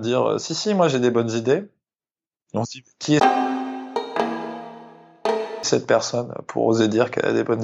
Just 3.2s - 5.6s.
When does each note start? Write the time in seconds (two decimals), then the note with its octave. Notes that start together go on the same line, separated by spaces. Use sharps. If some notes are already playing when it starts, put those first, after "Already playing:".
3.21 C4 F#4 G4
3.96 A#4
4.16 E3 A#3
5.25 A3 A#4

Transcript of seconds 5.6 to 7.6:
cette personne pour oser dire qu'elle a des bonnes